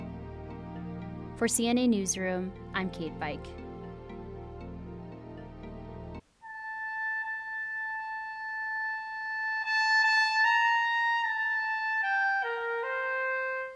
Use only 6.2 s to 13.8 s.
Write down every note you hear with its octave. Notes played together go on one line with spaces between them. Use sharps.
A5
A5
A5
A5
A#5
A5
G5
A#4
C5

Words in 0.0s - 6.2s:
For CNA Newsroom, I'm Kate Veik.